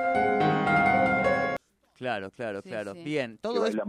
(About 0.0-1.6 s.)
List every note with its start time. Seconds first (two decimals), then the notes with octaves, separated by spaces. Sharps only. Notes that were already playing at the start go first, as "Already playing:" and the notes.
Already playing: C4 F5
0.15 G#3 F#5
0.40 D#3 F#5
0.66 D#3 F5
0.76 F5
0.86 F#5
0.93 C4
1.06 F5
1.19 C4
1.24 C#5